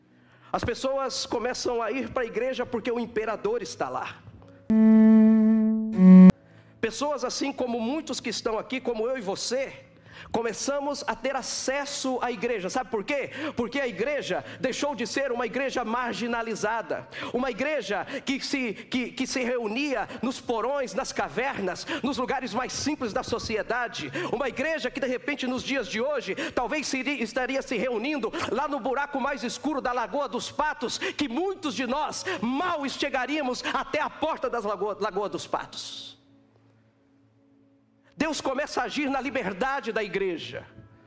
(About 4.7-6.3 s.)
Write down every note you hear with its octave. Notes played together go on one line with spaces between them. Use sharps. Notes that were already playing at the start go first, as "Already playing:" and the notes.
Already playing: A3
F#3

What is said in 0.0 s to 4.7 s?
As pessoas começam a ir para a igreja porque o imperador está lá.